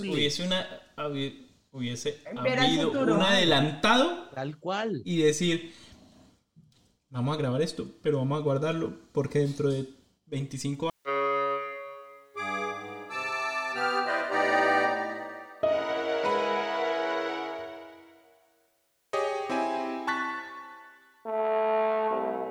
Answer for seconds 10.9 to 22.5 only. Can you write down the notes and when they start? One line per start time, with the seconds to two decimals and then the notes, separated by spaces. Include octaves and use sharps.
11.06 C#3
12.36 G2 G#4 D6
12.71 G#2
13.10 C3 A5 D6 E6
13.75 B3 G4 F6
14.06 E4 B4 C5 D5 D#5
14.31 A2 B3 D#4 G4 D5 A#5
15.63 C#3 E4 A#4 D#5 F#5
16.23 G#3 B4 B5
19.13 G4 G#4 C#5 D#5
19.49 C4 E4 G4 G#5
20.07 A5 C#6 F#6 A6 B6
21.26 A3
22.10 C2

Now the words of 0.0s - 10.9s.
hubiese una. Hubiese habido un adelantado. Tal cual. Y decir. Vamos a grabar esto, pero vamos a guardarlo porque dentro de 25